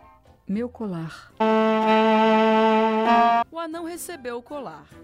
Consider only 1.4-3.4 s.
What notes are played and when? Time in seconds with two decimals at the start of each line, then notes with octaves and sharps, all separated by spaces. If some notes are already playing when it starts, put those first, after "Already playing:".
Already playing: A3
1.85 A3
3.05 A#3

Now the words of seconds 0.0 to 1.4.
Meu colar.